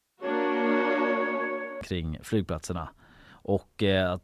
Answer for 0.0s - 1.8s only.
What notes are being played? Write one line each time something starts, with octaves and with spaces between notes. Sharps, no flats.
A#3 D4 F#4 C#5